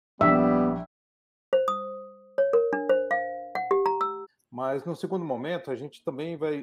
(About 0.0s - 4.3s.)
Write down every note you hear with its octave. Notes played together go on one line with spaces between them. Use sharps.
A#1 G3 B3 E5
C5
D#6
C#5
A#4
D4
C5
F5
F#5
G4
A#5
E6